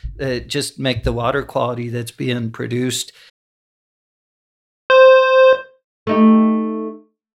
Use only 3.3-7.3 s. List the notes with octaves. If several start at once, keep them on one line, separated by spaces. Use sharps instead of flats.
C5
A3 D#4 G4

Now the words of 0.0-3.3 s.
that just make the water quality that's being produced